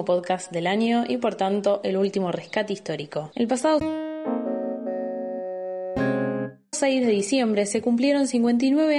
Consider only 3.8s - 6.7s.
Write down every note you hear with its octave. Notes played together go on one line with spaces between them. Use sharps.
D#4
A#3 C4 A4
F#3
F#3
C3 G#3 C4 C#4 G#6